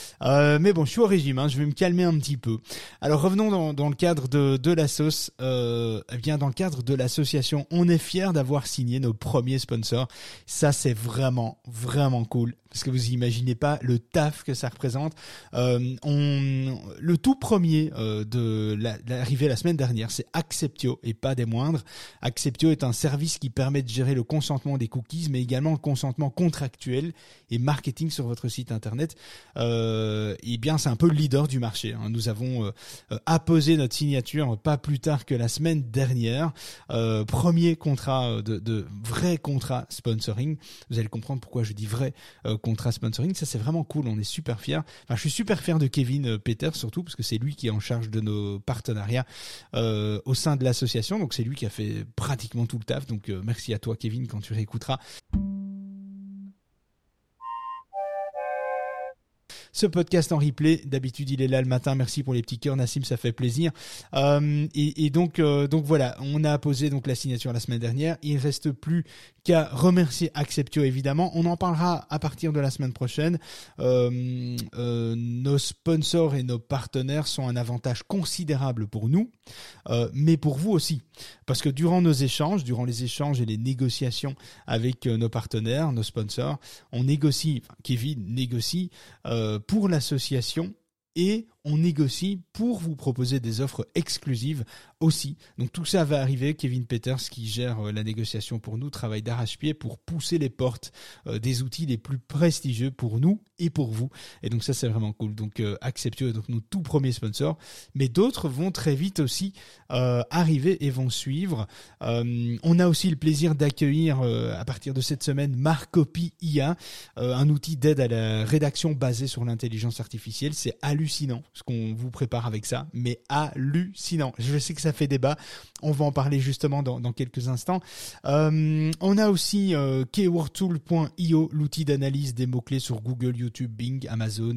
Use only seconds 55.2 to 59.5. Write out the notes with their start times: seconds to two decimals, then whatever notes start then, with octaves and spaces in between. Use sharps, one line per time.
55.33 G3
57.41 A#5 C6
57.94 D5 G5
58.35 C5 D5 F#5 G#5